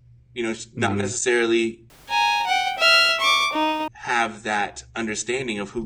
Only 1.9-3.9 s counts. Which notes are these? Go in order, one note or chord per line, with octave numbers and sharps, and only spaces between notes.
G#5 A#5
F#5 G5
E5 F6
C#6 D6
D#4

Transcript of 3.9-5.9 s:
have that understanding of who